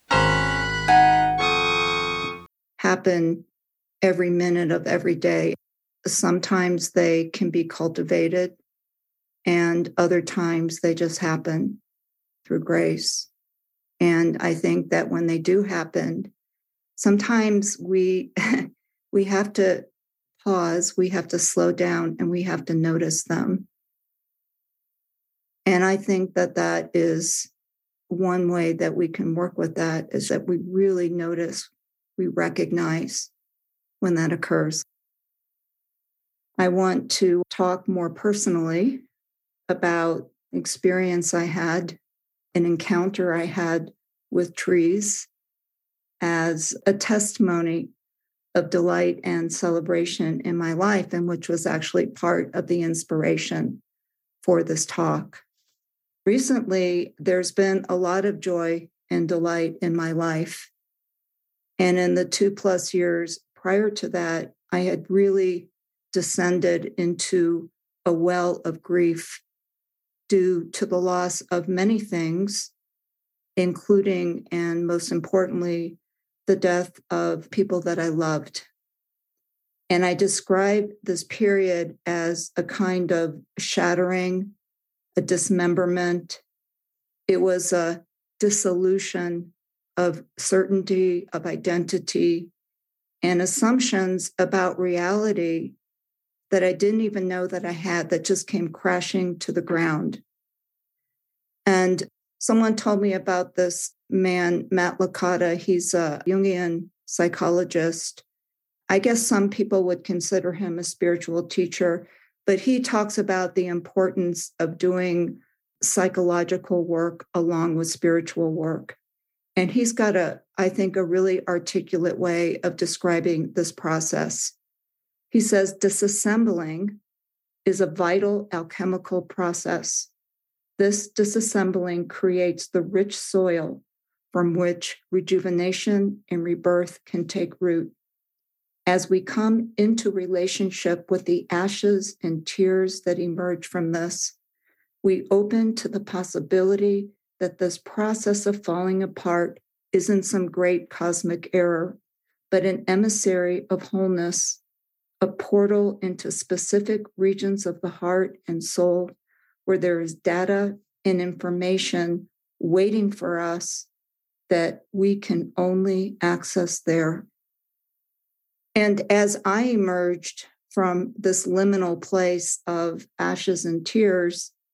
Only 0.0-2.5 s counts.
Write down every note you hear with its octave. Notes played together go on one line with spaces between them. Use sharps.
G#1 C#4 C5 A#5 B5 F#6
D#4 F#5 G#5
F2 C#6 D#6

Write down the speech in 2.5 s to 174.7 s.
happen every minute of every day. Sometimes they can be cultivated, and other times they just happen through grace. And I think that when they do happen, sometimes we we have to pause, we have to slow down and we have to notice them. And I think that that is one way that we can work with that is that we really notice, we recognize when that occurs. I want to talk more personally about experience I had an encounter I had with trees as a testimony of delight and celebration in my life, and which was actually part of the inspiration for this talk. Recently, there's been a lot of joy and delight in my life. And in the two plus years prior to that, I had really descended into a well of grief due to the loss of many things, including and most importantly, the death of people that I loved. And I describe this period as a kind of shattering, a dismemberment. It was a dissolution of certainty, of identity, and assumptions about reality that I didn't even know that I had that just came crashing to the ground. And someone told me about this man, Matt Licata. He's a Jungian psychologist. I guess some people would consider him a spiritual teacher, but he talks about the importance of doing psychological work along with spiritual work. And he's got a, I think, a really articulate way of describing this process. He says disassembling is a vital alchemical process. This disassembling creates the rich soil from which rejuvenation and rebirth can take root. As we come into relationship with the ashes and tears that emerge from this, we open to the possibility that this process of falling apart isn't some great cosmic error, but an emissary of wholeness a portal into specific regions of the heart and soul where there is data and information waiting for us that we can only access there. And as I emerged from this liminal place of ashes and tears